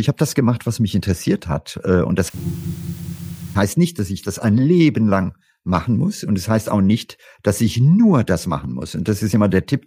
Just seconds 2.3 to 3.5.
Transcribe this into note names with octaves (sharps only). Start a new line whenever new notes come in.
F2 G#2 C#3 E3 F3